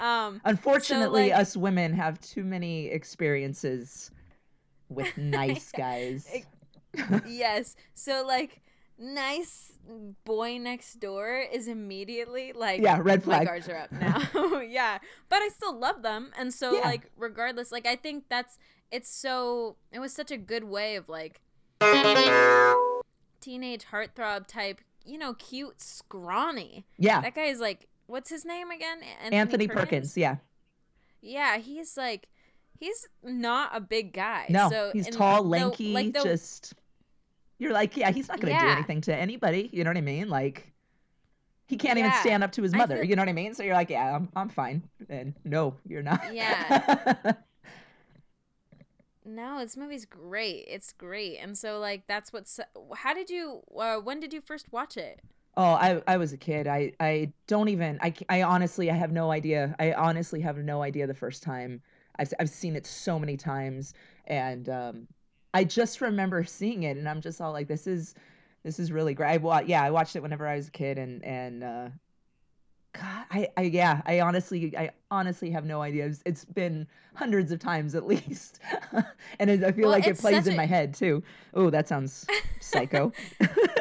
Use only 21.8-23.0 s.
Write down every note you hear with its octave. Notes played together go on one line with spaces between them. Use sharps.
G#3
C#4
G#3
C4
B2